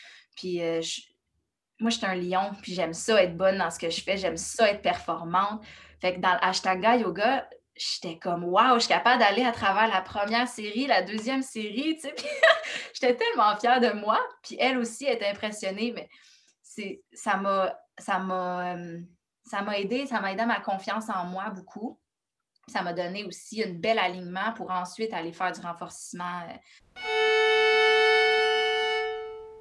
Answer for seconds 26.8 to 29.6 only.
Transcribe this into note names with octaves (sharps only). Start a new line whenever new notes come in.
A4 F#5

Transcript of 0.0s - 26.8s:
Puis euh, moi, je suis un lion, puis j'aime ça être bonne dans ce que je fais, j'aime ça être performante. Fait que dans l'Ashtanga Yoga, j'étais comme waouh, je suis capable d'aller à travers la première série, la deuxième série, tu sais. j'étais tellement fière de moi. Puis elle aussi était impressionnée, mais ça m'a ça m'a euh, aidé, ça m'a aidé à ma confiance en moi beaucoup. Ça m'a donné aussi un bel alignement pour ensuite aller faire du renforcement euh,